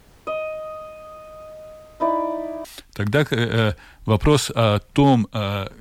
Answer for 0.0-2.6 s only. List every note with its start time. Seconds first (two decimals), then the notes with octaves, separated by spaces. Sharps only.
0.27 D#5
2.00 D#4 E4 D5